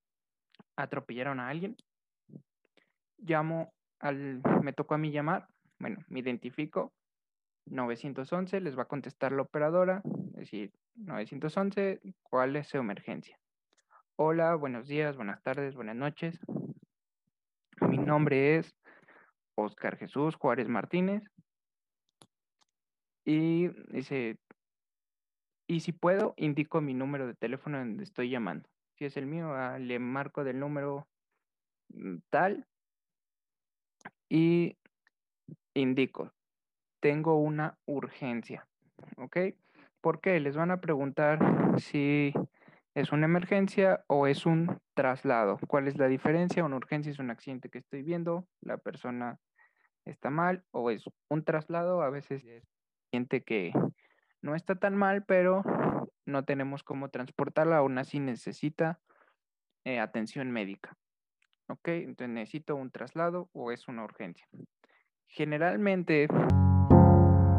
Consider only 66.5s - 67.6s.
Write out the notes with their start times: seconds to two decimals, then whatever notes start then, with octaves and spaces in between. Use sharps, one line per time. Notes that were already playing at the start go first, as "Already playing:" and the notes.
Already playing: F#2 C#3
66.90 C#2 F#2 C#3 F3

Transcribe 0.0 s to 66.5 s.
Atropellaron a alguien. Llamo al, me tocó a mí llamar, bueno, me identifico, 911, les va a contestar la operadora, es decir, 911, ¿cuál es su emergencia? Hola, buenos días, buenas tardes, buenas noches. Mi nombre es Oscar Jesús Juárez Martínez. Y dice, y si puedo, indico mi número de teléfono donde estoy llamando. Si es el mío, ah, le marco del número mm, tal y indico, tengo una urgencia, ¿ok? ¿Por qué? Les van a preguntar si es una emergencia o es un traslado. ¿Cuál es la diferencia? Una urgencia es un accidente que estoy viendo, la persona está mal o es un traslado, a veces es un accidente que no está tan mal, pero no tenemos cómo transportarla, aún así necesita eh, atención médica. ¿Ok? Entonces necesito un traslado o es una urgencia. Generalmente,